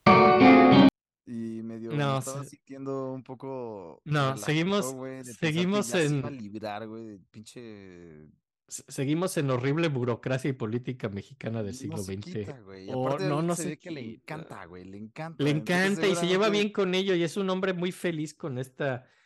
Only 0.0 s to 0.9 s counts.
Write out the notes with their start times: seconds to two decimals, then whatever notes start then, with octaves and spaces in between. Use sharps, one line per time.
0.07 A3 F#4 A#4 D5
0.28 F#4
0.41 A3 C4 D4 F4 F#4 G#4
0.71 C#3 G3 B3 C#4 D#4